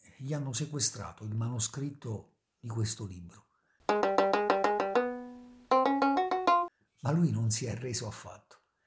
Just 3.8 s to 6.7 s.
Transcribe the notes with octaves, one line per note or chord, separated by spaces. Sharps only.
G#3
G3
G3
G#3
G3
G#3
G3
B3
C4
C#4
C#4
F#4
F#4
F4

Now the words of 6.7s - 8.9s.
ma lui non si è reso affatto